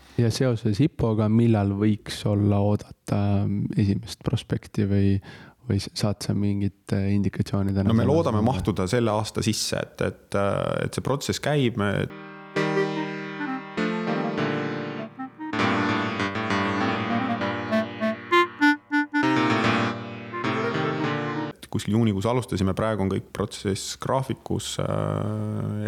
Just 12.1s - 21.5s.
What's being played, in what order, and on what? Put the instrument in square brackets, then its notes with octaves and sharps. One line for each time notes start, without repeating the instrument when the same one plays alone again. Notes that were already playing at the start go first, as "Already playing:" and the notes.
Already playing: [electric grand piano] D#3 G3
[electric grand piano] D#3 G3 [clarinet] G4
[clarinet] G4
D#4
D4
C4
[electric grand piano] F3 A3 [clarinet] D4
[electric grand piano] D#3 G3 [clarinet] A#3
[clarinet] C4
A#3
[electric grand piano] A#2 D3 [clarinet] A3
[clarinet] A3
C4
D#4
[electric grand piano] A2 [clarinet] D4
[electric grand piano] G2 A#2 [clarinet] C4
[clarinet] D4
[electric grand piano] A2
G2
A2
G2
A2
[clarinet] D4
[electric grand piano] A2 [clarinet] C4
[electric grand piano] A#2
A2
[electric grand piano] G2 A#2 [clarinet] A#3
[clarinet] C4
A#3
[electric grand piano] G2 A#2 [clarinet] G3
[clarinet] A3
A3
F4
D4
D4
D4
[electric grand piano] C3 [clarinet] D#4
[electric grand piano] A#2
A2
G2 A#2
[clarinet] F4
[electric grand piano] A2 C3 [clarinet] D#4
[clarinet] A4
A#4
[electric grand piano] C3 D#3
[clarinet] A4
D#4
[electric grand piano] A#2 D3 [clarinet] F4
[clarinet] F4
D#4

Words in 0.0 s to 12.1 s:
ja seoses IPO-ga, millal võiks olla oodata esimest prospekti või, või saad sa mingit äh, indikatsiooni täna? no me loodame mahtuda selle aasta sisse, et, et, äh, et see protsess käib, me